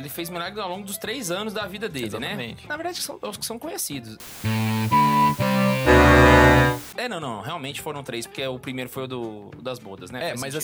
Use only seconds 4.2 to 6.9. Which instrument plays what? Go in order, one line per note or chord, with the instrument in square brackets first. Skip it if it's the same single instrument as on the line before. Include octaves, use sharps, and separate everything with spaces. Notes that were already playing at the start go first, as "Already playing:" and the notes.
[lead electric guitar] A2
[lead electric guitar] D3 A3 [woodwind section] B5
[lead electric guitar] C3 C5 [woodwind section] G3
[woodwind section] D2 [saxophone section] B2 [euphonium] D4